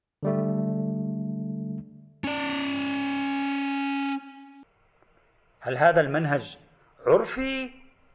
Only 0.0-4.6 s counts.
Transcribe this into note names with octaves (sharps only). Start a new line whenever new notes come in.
D3 G3 A3
C#4 D5